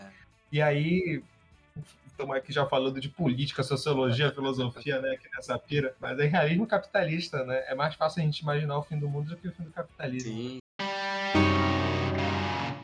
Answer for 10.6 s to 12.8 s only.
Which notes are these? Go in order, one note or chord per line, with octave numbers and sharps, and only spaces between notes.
G3
F#2 C3 G3 D#4 C#5
A#2 C#3